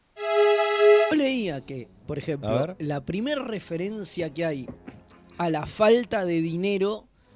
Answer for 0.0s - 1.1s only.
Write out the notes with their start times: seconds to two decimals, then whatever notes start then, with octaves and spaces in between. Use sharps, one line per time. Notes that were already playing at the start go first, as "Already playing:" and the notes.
0.15 G#4 E5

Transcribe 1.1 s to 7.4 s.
yo que, por ejemplo, la primera referencia que hay a la falta de dinero